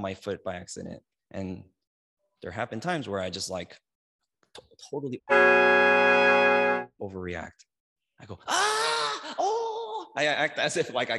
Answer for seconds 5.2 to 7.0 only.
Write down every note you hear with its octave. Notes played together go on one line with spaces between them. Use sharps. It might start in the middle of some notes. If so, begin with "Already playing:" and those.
B2 F#3 C#4 G#4 G#5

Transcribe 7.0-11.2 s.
overreact. I go, ah, oh, I act as if like I